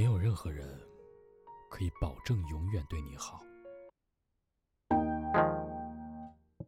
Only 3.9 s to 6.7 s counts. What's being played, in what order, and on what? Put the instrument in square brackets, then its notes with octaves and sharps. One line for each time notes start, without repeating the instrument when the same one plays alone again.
[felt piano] D#2 D#4 G5
[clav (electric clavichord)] D#3 F3 G#3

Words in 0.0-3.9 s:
没有任何人可以保证永远对你好。